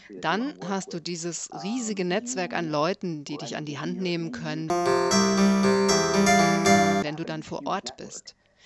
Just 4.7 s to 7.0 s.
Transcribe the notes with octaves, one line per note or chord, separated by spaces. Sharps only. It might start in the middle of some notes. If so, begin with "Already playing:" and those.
Already playing: F3
C3
C2 E5 G5
G3
C3
E2 E5 G5
G3
D5 F5
E3
G2 D5 F5